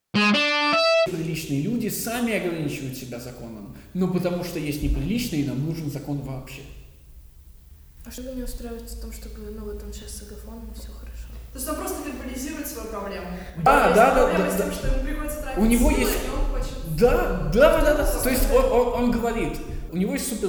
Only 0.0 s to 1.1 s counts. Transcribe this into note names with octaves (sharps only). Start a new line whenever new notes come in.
G#3
D4
E5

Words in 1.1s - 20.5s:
приличные люди сами ограничивают себя законом. Но потому что есть неприличные, нам нужен закон вообще. А что вы не устраиваете в том, чтобы, ну вот он сейчас с агафоном, все хорошо. То есть он просто вербализирует свою проблему. Да, Есть да, да, да, с да. тем, что ему приходится тратить У него силы, есть- и он хочет... Да, да, да, да. То есть он, он- он говорит, у него есть супер